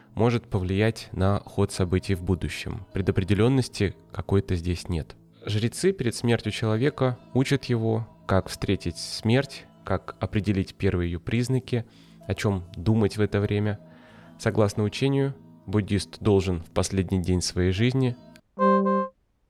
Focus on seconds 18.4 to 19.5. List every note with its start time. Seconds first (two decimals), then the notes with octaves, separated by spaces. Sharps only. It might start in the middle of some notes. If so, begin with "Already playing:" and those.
18.60 G3 C5
18.85 C5